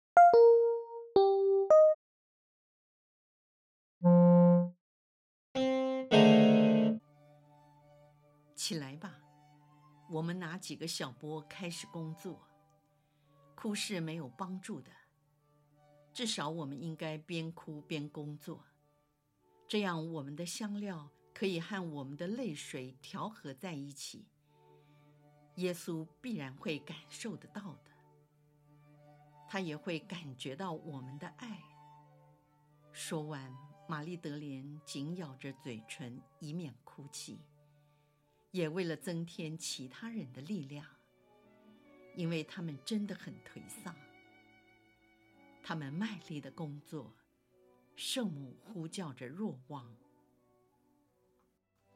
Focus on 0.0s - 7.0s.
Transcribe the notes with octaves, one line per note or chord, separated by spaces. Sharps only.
F5
A#4
G4
D#5
F3
C4
D3 D#3 A3 G#4 C5 A#5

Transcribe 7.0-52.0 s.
起来吧，我们拿几个小钵开始工作。哭是没有帮助的，至少我们应该边哭边工作，这样我们的香料可以和我们的泪水调和在一起。耶稣必然会感受得到的，他也会感觉到我们的爱。说完，玛丽德莲紧咬着嘴唇，以免哭泣。也为了增添其他人的力量，因为他们真的很颓丧。他们卖力的工作，圣母呼叫着若望。